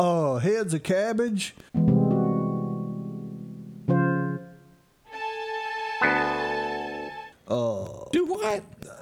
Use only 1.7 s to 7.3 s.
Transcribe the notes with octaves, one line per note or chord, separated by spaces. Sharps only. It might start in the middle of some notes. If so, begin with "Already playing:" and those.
E3 G#3 B3
C3 G3 G#3 C4
F#4
C#3 F3 F4 C5
A4 G#5 A5
D2 B3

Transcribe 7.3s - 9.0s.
Uh, Do what?